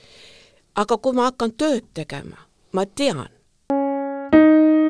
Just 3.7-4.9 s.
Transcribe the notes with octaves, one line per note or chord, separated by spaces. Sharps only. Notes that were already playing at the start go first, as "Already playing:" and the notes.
Already playing: C#4
D#4